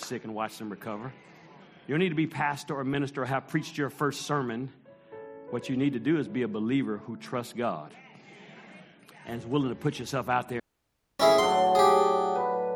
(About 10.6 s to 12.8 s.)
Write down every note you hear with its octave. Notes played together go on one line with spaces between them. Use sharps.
A2 D#3 C#4 E4 G#4
F#3 D4 C6
G4 G#4
B4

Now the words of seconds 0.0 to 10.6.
sick and watch them recover. You don't need to be pastor or minister or have preached your first sermon. What you need to do is be a believer who trusts God and is willing to put yourself out there.